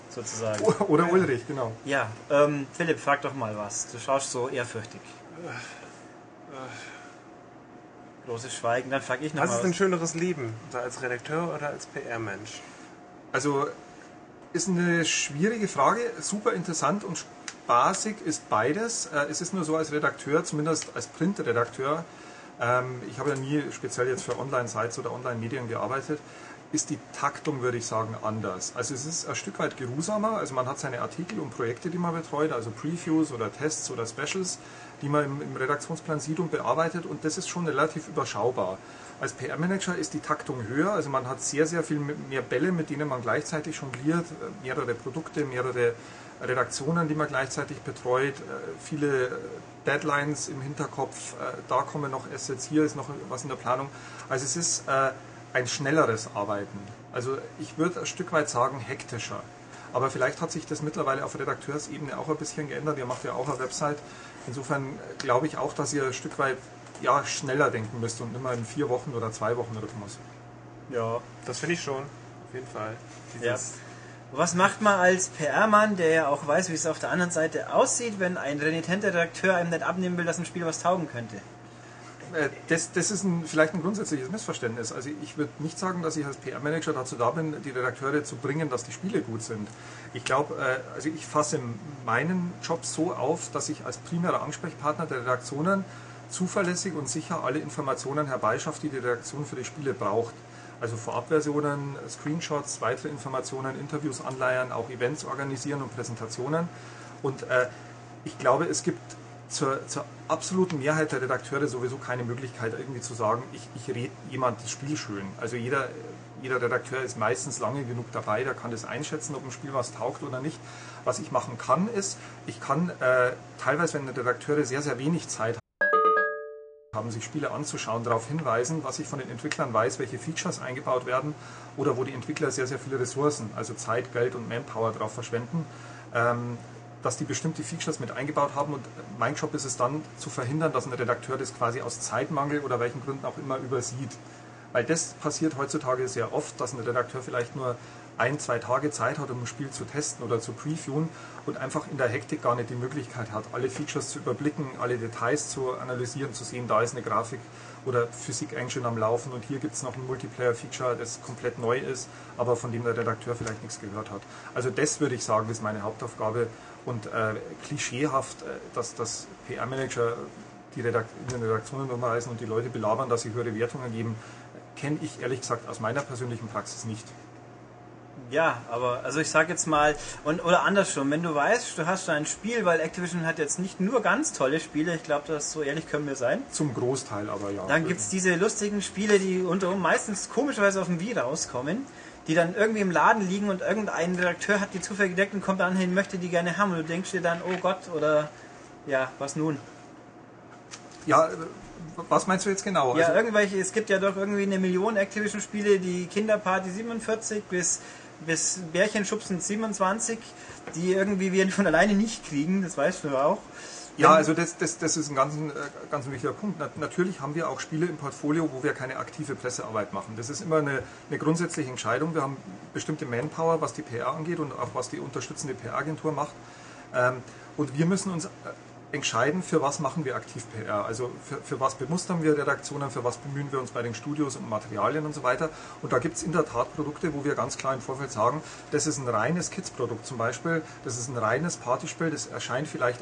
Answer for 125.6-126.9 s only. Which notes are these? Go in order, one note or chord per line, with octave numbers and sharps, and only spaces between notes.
D5
A4
A4
D5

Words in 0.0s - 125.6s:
sozusagen. Oder Ulrich, genau. Ja, ähm, Philipp, frag doch mal was. Du schaust so ehrfürchtig. Großes Schweigen, dann frag ich noch was mal. Was ist ein schöneres Leben? So als Redakteur oder als PR-Mensch? Also, ist eine schwierige Frage. Super interessant und spaßig ist beides. Äh, es ist nur so als Redakteur, zumindest als Printredakteur, ähm, ich habe ja nie speziell jetzt für Online-Sites oder Online-Medien gearbeitet ist die Taktung, würde ich sagen, anders. Also es ist ein Stück weit geruhsamer. Also man hat seine Artikel und Projekte, die man betreut, also Previews oder Tests oder Specials, die man im, im Redaktionsplan sieht und bearbeitet und das ist schon relativ überschaubar. Als PR-Manager ist die Taktung höher, also man hat sehr, sehr viel mehr Bälle, mit denen man gleichzeitig jongliert, mehrere Produkte, mehrere Redaktionen, die man gleichzeitig betreut, äh, viele Deadlines im Hinterkopf, äh, da kommen noch Assets, hier ist noch was in der Planung. Also es ist äh, ein schnelleres Arbeiten. Also ich würde ein Stück weit sagen hektischer. Aber vielleicht hat sich das mittlerweile auf Redakteursebene auch ein bisschen geändert. Ihr macht ja auch eine Website. Insofern glaube ich auch, dass ihr ein Stück weit ja, schneller denken müsst und immer in vier Wochen oder zwei Wochen Rhythmus. Ja, das finde ich schon. Auf jeden Fall. ja. Was macht man als PR-Mann, der ja auch weiß, wie es auf der anderen Seite aussieht, wenn ein renitenter Redakteur einem nicht abnehmen will, dass ein Spiel was taugen könnte? Äh, das, das ist ein, vielleicht ein grundsätzliches Missverständnis. Also ich würde nicht sagen, dass ich als PR-Manager dazu da bin, die Redakteure zu bringen, dass die Spiele gut sind. Ich glaube, äh, also ich fasse meinen Job so auf, dass ich als primärer Ansprechpartner der Redaktionen zuverlässig und sicher alle Informationen herbeischaffe, die die Redaktion für die Spiele braucht. Also Vorabversionen, Screenshots, weitere Informationen, Interviews anleiern, auch Events organisieren und Präsentationen. Und äh, ich glaube, es gibt zur, zur absoluten Mehrheit der Redakteure sowieso keine Möglichkeit, irgendwie zu sagen, ich, ich rede jemand das Spiel schön. Also jeder, jeder Redakteur ist meistens lange genug dabei, der kann das einschätzen, ob ein Spiel was taugt oder nicht. Was ich machen kann, ist, ich kann äh, teilweise, wenn Redakteure sehr, sehr wenig Zeit